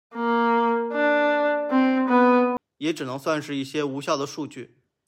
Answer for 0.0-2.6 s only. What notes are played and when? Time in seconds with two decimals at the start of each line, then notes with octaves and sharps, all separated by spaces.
0.15 A#3
0.93 D4
1.70 C4
2.08 B3